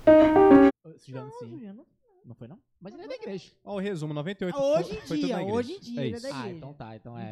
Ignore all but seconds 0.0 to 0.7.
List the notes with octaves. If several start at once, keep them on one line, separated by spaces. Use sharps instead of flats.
D#4
D#4
G4
C#4